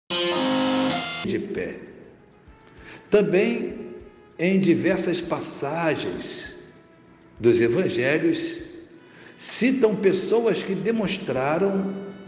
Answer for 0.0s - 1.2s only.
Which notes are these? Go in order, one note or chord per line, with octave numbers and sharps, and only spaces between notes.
F3
C4 D#4
E2 F5